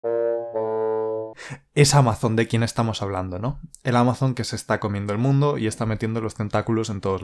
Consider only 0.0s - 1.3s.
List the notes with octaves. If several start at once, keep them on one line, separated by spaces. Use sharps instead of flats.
A#2
A2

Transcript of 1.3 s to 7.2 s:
es Amazon de quien estamos hablando, ¿no? El Amazon que se está comiendo el mundo y está metiendo los tentáculos en todos